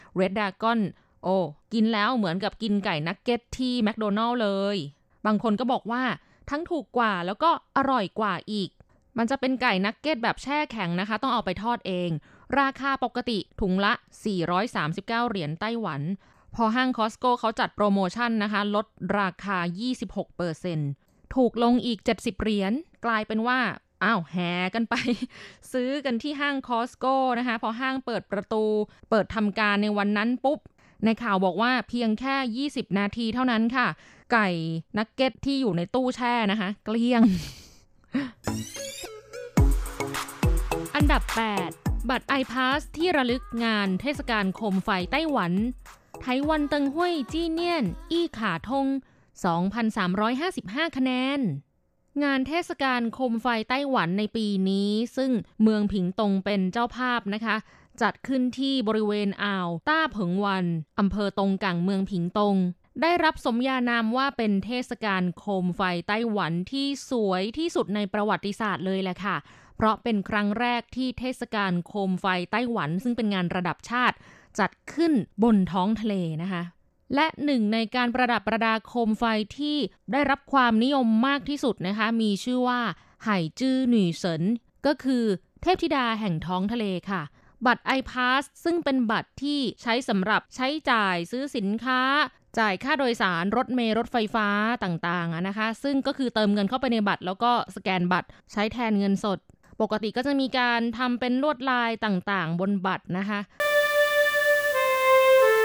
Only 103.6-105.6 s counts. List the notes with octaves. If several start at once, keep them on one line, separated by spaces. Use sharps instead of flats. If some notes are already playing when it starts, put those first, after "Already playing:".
Already playing: D5
C5
A4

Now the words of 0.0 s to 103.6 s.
Red Dragon โอ้กินแล้วเหมือนกับกินไก่นักเก็ตที่แมคโดนัลด์เลยบางคนก็บอกว่าทั้งถูกกว่าแล้วก็อร่อยกว่าอีกมันจะเป็นไก่นักเก็ตแบบแช่แข็งนะคะ ต้องเอาไปทอดเองราคาปกติถุงละ 439 เหรียญไต้หวัน พอห้าง Costco เขาจัดโปรโมชั่นนะคะ ลด ราคา 26%ถูกลงอีก 70 เหรียญ กลายเป็นว่าอ้าวแห่กันไปซื้อกันที่ห้างคอสโก้นะคะ พอห้างเปิดประตูเปิดทำการในวันนั้นปุ๊บ ในข่าวบอกว่าเพียงแค่ 20 นาทีเท่านั้นค่ะ ไก่นักเก็ตที่อยู่ในตู้แช่นะคะ เกลี้ยงอันดับ 8 บัตร iPass ที่ระลึกงานเทศกาลโคมไฟไต้หวัน ไต้หวันเติงห้วยจี้เนียน อี้ขาทง 2,355 คะแนน งานเทศกาลโคมไฟไต้หวันในปีนี้ ซึ่งเมืองผิงตงเป็นเจ้าภาพนะคะจัดขึ้นที่บริเวณอ่าวต้าเผิงวันอำเภอตงกังเมืองผิงตงได้รับสมญานามว่าเป็นเทศกาลโคมไฟไต้หวันที่สวยที่สุดในประวัติศาสตร์เลยแหละค่ะเพราะเป็นครั้งแรกที่เทศกาลโคมไฟไต้หวัน ซึ่งเป็นงานระดับชาติจัดขึ้นบนท้องทะเลนะคะและหนึ่งในการประดับประดาโคมไฟที่ได้รับความนิยมมากที่สุดนะคะ มีชื่อว่าไห่จื้อหนุ่ยเสินก็คือเทพธิดาแห่งท้องทะเลค่ะ บัตร iPass ซึ่งเป็นบัตรที่ใช้สำหรับใช้จ่ายซื้อสินค้า จ่ายค่าโดยสารรถเมล์รถไฟฟ้าต่างๆนะคะ ซึ่งก็คือเติมเงินเข้าไปในบัตร แล้วก็สแกนบัตรใช้แทนเงินสดปกติก็จะมีการทำเป็นลวดลายต่างๆ บนบัตรนะคะ